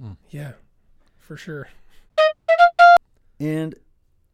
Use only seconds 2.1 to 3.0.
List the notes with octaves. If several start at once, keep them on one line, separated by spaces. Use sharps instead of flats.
D#5
E5
F5
F5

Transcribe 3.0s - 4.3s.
And